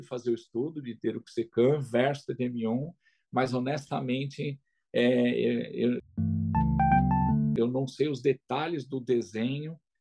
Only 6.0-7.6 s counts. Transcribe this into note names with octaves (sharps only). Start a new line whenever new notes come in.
G2 E3 A3
C#2 C#3 E3 A3 A5
G5
D2 C#3 F#3 B3 G5
A5
D3 A3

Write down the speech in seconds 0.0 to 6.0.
fazer o estudo de Deruxtecan versus TDM1, mas honestamente é, eu,